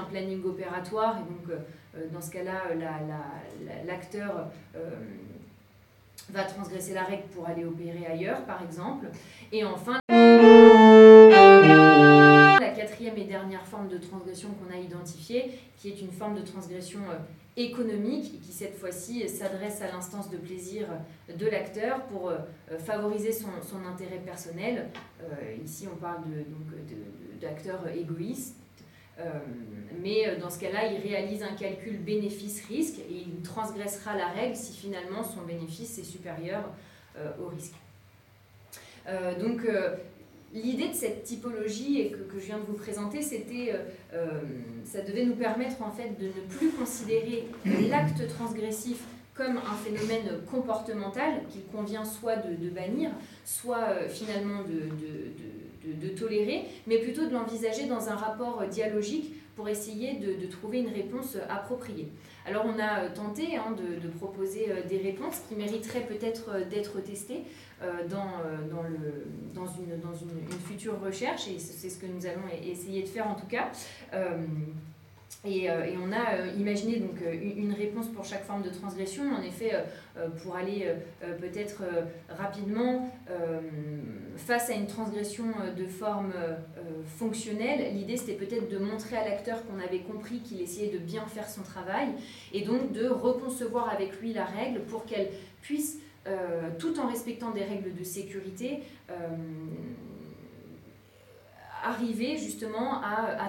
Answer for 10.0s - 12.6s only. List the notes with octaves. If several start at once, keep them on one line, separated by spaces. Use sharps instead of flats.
A#3 F4
A#3 A4
A3
G3 G4
D#3 G4
D3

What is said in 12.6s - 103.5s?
la quatrième et dernière forme de transgression qu'on a identifiée, qui est une forme de transgression euh, économique qui cette fois-ci s'adresse à l'instance de plaisir de l'acteur pour euh, favoriser son, intérêt personnel. Euh, ici, on parle d'acteurs égoïstes. mais dans ce cas-là, il réalise un calcul bénéfice-risque et il transgressera la règle si finalement son bénéfice est supérieur au risque. Euh, donc, euh, L'idée de cette typologie que, je viens de vous présenter, c'était, euh, ça devait nous permettre en fait de ne plus considérer l'acte transgressif comme un phénomène comportemental qu'il convient soit de, bannir, soit finalement de, tolérer, mais plutôt de l'envisager dans un rapport dialogique pour essayer de, trouver une réponse appropriée. Alors on a tenté hein, de, proposer des réponses qui mériteraient peut-être d'être testées dans, dans, une, dans une, future recherche, et c'est ce que nous allons essayer de faire en tout cas. Euh, et, on a euh, imaginé donc euh, une réponse pour chaque forme de transgression. En effet, pour aller peut-être rapidement face à une transgression de forme fonctionnelle, l'idée c'était peut-être de montrer à l'acteur qu'on avait compris qu'il essayait de bien faire son travail et donc de reconcevoir avec lui la règle pour qu'elle puisse, tout en respectant des règles de sécurité, arriver justement à,